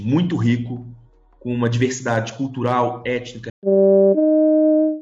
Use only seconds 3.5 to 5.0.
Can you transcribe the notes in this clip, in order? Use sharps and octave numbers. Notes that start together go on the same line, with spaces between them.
G3
D#4